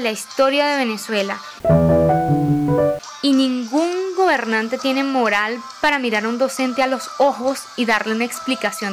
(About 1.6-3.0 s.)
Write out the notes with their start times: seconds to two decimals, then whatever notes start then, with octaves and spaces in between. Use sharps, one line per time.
1.65 E5
1.69 E2 D5
1.89 E3 D5
2.09 E3 F#5
2.28 D3
2.48 D3
2.68 D3 B4
2.78 D5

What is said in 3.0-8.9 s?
y ningún gobernante tiene moral para mirar a un docente a los ojos y darle una explicación